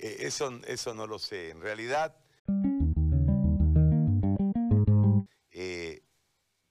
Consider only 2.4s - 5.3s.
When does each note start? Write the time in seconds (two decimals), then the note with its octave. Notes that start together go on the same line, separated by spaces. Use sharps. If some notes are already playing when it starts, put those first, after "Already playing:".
2.48 G3
2.64 C#4
2.80 D#2
2.96 D#2
3.12 C#3
3.28 G3
3.44 D#2
3.60 D#2
3.76 D#3
3.92 A#3
4.07 G2
4.23 G2
4.39 G3
4.55 A#3
4.71 G#2
4.87 G#2
5.03 G3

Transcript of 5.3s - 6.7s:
eh,